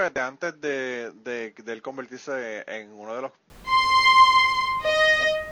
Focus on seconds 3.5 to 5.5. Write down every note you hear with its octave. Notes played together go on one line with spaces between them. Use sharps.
C6
D#5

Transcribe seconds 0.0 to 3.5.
desde antes de, de, de él convertirse en uno de los,